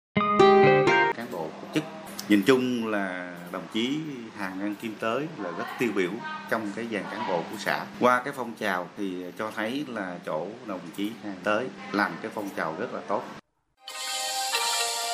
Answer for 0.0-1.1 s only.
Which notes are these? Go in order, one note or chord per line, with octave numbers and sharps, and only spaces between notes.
G#3 D#6
G4
D3 C5
F4 A#4 F5 G6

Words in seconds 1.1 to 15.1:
cán bộ tổ chức. Nhìn chung là đồng chí Hà Ngân Kim Tới là rất tiêu biểu trong cái dàn cán bộ của xã. Qua cái phong trào thì cho thấy là chỗ đồng chí Hà Tới làm cái phong trào rất là tốt.